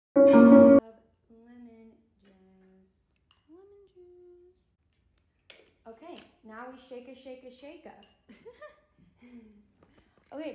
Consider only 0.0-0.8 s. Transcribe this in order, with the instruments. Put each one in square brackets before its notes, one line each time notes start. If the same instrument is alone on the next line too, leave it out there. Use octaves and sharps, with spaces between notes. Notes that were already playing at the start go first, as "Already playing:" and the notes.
[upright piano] C#4
A#3
C#4